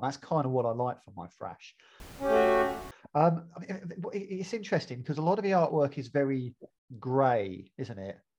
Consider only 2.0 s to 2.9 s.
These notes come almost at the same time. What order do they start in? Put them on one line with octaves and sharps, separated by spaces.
C#4 G4 A3 F#4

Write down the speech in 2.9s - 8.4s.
Um, I mean, it- it's interesting because a lot of the artwork is very grey, isn't it?